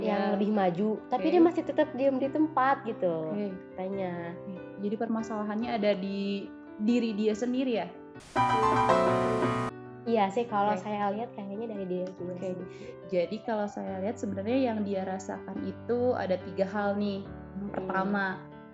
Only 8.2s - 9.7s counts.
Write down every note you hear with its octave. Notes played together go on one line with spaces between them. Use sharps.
B2 G5 B5
A3 G5 B5
A5 C6
B2 G5 B5
F#3 C5 E5
B2
A3
B2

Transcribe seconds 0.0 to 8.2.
yang lebih maju, tapi dia masih tetap diam di tempat gitu Oke, katanya. Jadi permasalahannya ada di diri dia sendiri ya.